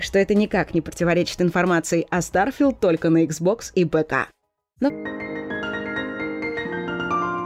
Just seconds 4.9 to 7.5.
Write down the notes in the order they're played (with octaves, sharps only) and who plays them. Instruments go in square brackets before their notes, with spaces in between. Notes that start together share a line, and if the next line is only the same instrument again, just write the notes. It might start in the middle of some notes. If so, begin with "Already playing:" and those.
Already playing: [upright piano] D#3 G#3 [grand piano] C7
[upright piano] C4 [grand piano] A#6
[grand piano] C7
[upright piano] D#3
[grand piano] A#6
[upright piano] G#3 [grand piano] G#6
[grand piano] F6
[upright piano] D#3 [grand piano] A#6
[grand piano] C7
[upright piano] C4 [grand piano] A#6
[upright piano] D#3 [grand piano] C7
[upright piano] A#3 [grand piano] C7
[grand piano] A#6
[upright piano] F3
[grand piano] G6
[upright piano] D4 [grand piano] F6
[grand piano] F6
[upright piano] F4 [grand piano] D6
[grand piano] C6